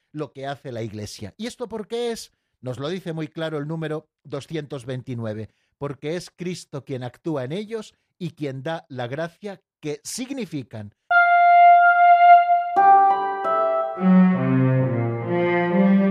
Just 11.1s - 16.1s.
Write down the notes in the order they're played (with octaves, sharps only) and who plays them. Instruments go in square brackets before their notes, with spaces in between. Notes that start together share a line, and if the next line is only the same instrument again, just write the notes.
[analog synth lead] F5
[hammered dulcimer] G4
B5
E5
[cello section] F#3
C3
A#2
F3
G3